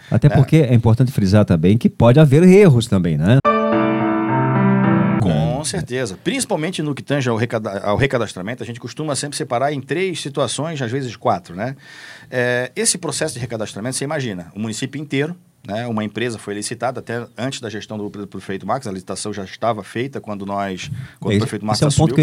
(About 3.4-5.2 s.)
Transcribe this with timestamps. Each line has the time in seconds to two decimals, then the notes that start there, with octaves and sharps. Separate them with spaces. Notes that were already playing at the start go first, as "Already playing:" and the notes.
3.45 A3 D5 D6
3.72 C2
4.00 C2
4.28 C3
4.55 G3
4.84 A1